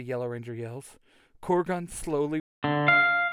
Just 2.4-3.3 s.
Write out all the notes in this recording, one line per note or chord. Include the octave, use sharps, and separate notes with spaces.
D3
F5